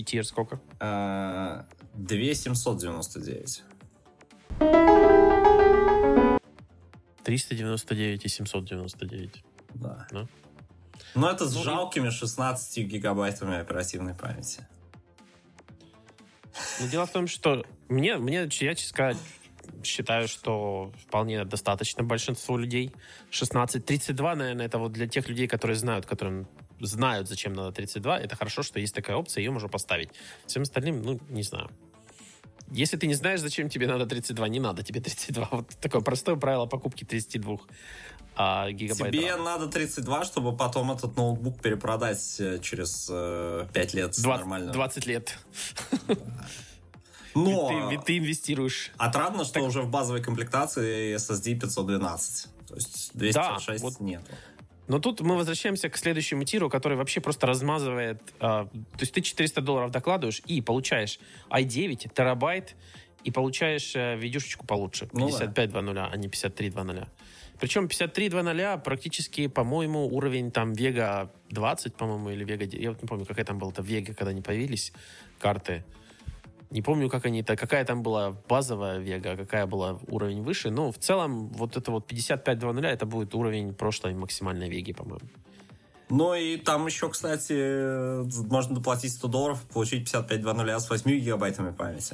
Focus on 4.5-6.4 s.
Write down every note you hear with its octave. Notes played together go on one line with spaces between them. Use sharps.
D#4
E4
G#4
G4
E4
G4
G4
G#4
G4
G4
G#4
C#4
B3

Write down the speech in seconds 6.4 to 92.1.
399 и 799. Да. Ну. Но это с Ну жалкими 16 гигабайтами оперативной памяти. Но дело в том, что мне, мне я, честно считаю, что вполне достаточно большинству людей. 16, 32, наверное, это вот для тех людей, которые знают, которым знают, зачем надо 32. Это хорошо, что есть такая опция, ее можно поставить. Всем остальным, ну, не знаю. Если ты не знаешь, зачем тебе надо 32, не надо тебе 32. Вот такое простое правило покупки 32 а, гигабайт. Тебе RAM. надо 32, чтобы потом этот ноутбук перепродать э, через э, 5 лет с 20, нормальным. 20 лет. Но Ты, ведь ты инвестируешь. отрадно, что уже в базовой комплектации SSD 512. То есть 256 вот. нет. Но тут мы возвращаемся к следующему тиру, который вообще просто размазывает... а, то есть ты 400 долларов докладываешь и получаешь i9, терабайт, и получаешь э, видюшечку получше. Ну да. 55.2.0, а не 53.2.0. Причем 53.2.0 практически, по-моему, уровень там Vega 20, по-моему, или Vega... 9. Я вот не помню, какая там была-то Vega, когда они появились, карты. Не помню, как они, какая там была базовая Vega, а какая была уровень выше. Но в целом вот это вот 55.2.0 это будет уровень прошлой максимальной Vega, по-моему. Ну и там еще, кстати, можно доплатить 100 долларов, получить 5520 с 8 гигабайтами памяти.